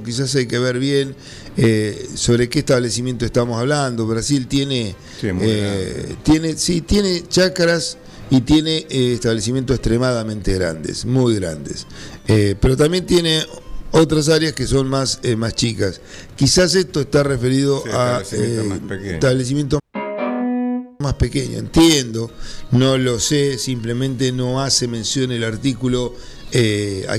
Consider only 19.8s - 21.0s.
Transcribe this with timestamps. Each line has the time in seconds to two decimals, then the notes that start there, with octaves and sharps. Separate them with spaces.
19.95 G#3 C#5
20.18 B3 D5